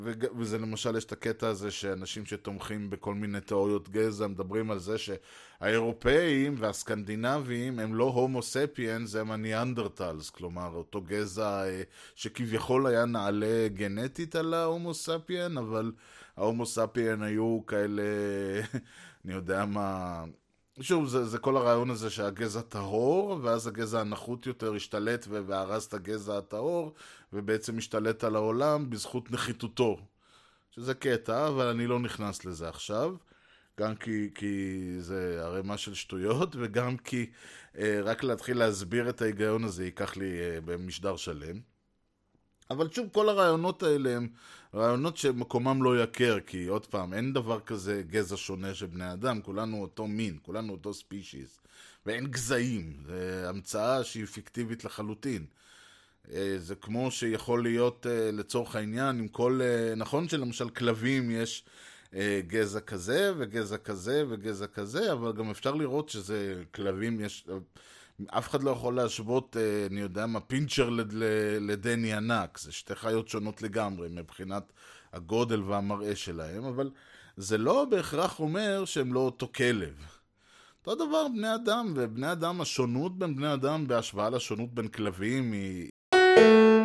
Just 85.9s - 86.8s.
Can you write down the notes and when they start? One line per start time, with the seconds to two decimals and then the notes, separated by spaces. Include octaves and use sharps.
86.12 F#4
86.37 A3